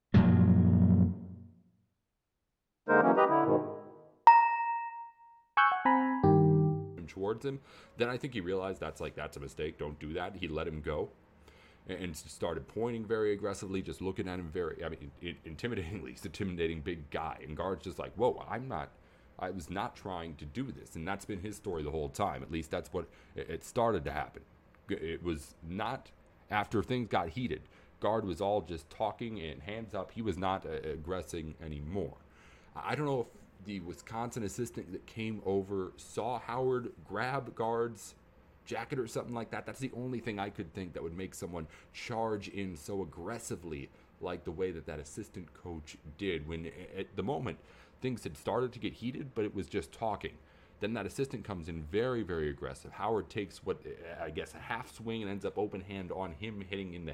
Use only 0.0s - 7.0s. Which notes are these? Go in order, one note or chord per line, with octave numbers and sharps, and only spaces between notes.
F#2 A#2 F3 F#3
D3 G#3 A#3 D#4 A#4 C5
E3 F#3 A#3 C#4
G4 B4 D#5 A#5
D3 E4
G#2 B2 D#3
A#5
G#5 C#6 E6 F#6 G6
F#5
C4 G#5 A#5 B5
G2 D#3 G4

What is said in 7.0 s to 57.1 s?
him towards him. Then I think he realized that's like, that's a mistake. Don't do that. He let him go and started pointing very aggressively, just looking at him very, I mean, intimidatingly. He's intimidating big guy. And Gard's just like, whoa, I'm not. I was not trying to do this. And that's been his story the whole time. At least that's what it started to happen. It was not after things got heated. Gard was all just talking and hands up. He was not uh, aggressing anymore. I don't know if the Wisconsin assistant that came over saw Howard grab Gard's jacket or something like that. That's the only thing I could think that would make someone charge in so aggressively like the way that that assistant coach did when at the moment things had started to get heated, but it was just talking. Then that assistant comes in very, very aggressive. Howard takes what I guess a half swing and ends up open hand on him hitting in the